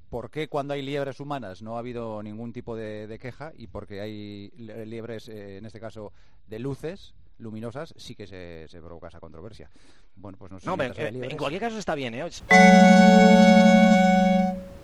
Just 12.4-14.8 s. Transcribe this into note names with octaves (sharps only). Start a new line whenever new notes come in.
F#3 G#3 A3 C#5 F#5